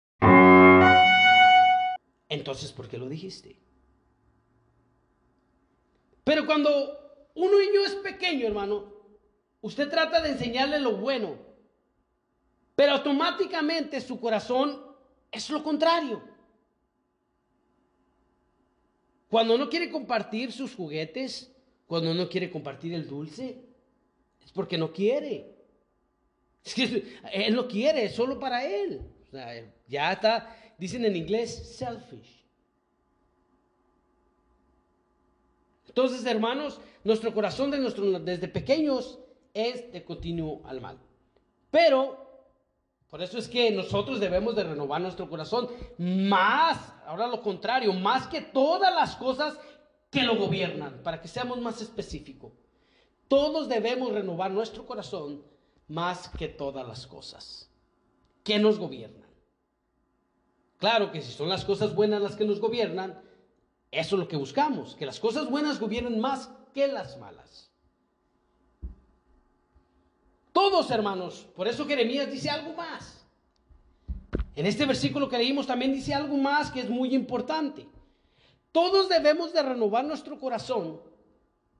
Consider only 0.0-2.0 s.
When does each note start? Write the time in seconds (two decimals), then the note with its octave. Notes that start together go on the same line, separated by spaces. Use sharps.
0.21 F#2
0.83 F#5